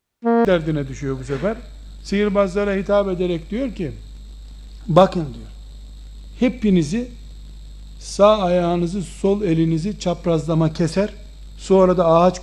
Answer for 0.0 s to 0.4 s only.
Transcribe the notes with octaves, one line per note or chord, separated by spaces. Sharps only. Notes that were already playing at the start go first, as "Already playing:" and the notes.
A#3